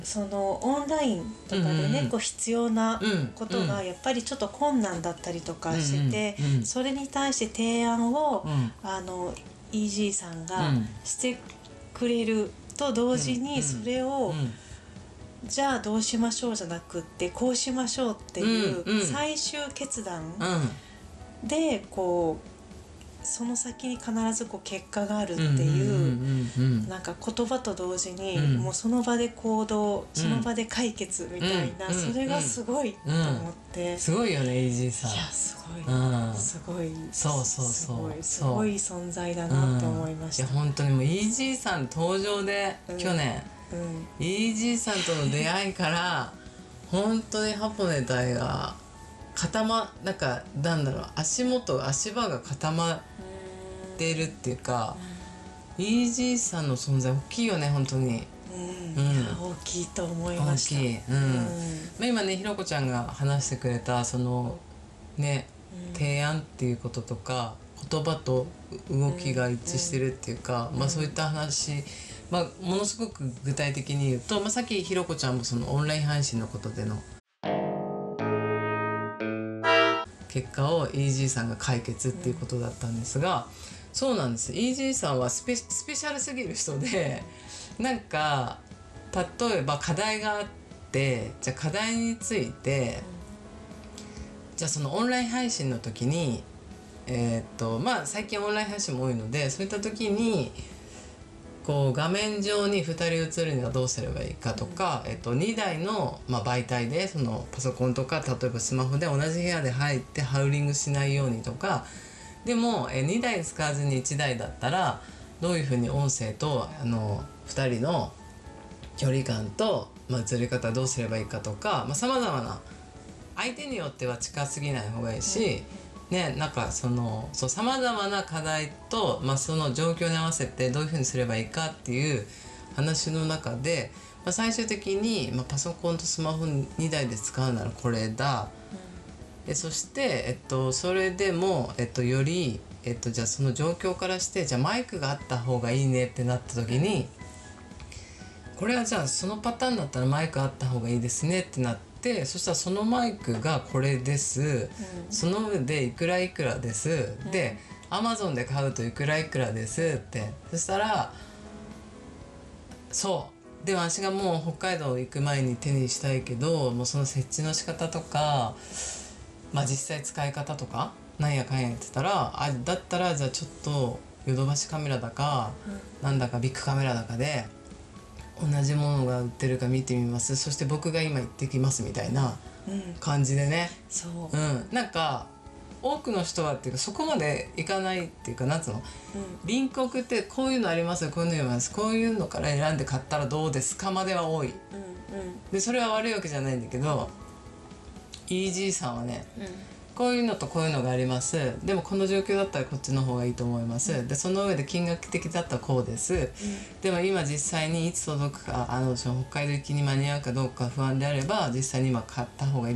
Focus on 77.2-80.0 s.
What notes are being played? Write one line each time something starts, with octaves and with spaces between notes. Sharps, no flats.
G1 D#3 F3 G#4
A1 A2 D#4
A2
E4 G4 A#4 E5